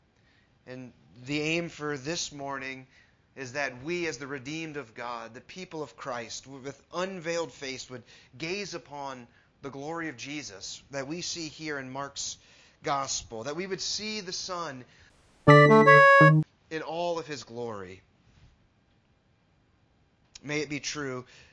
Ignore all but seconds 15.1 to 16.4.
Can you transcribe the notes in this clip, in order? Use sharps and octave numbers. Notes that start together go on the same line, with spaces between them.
D3 A4 D5 B6
A3
C#5
D#3